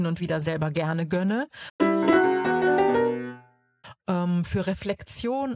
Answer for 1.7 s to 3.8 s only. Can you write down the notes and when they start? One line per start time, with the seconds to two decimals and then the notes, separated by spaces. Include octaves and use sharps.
1.80 G3 E4
2.02 C#2
2.08 E4
2.12 F#4
2.23 C#2
2.44 E2 F#4
2.62 F#4
2.67 D4
2.78 G4
2.88 B2
2.94 A#4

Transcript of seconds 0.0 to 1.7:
und wieder selber gerne gönne,